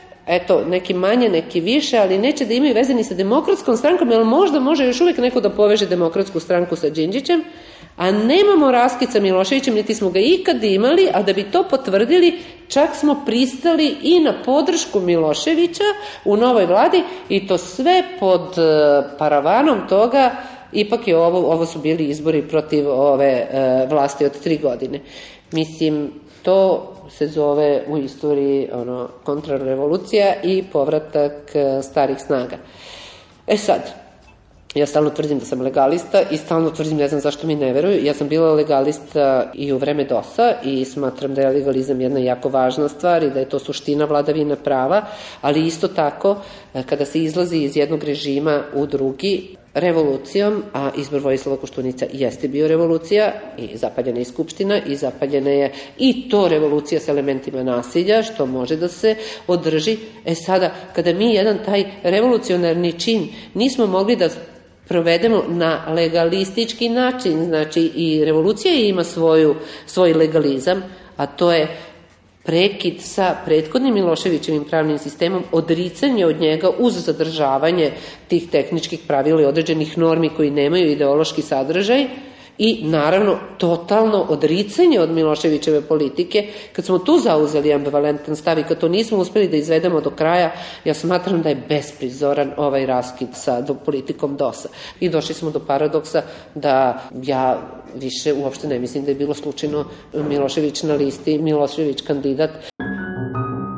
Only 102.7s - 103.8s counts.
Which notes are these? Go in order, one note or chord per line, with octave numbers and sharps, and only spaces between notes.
C2 G#6
F#3 F#6
C3
C3 D#6
C2